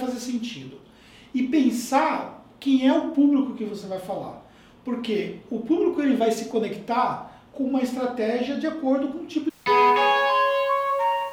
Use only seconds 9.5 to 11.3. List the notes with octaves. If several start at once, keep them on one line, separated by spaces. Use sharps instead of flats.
B3 G#4
C#5 G#5
C6
C#6
A#5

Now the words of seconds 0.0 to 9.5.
fazer sentido. E pensar quem é o público que você vai falar. Porque o público ele vai se conectar com uma estratégia de acordo com o tipo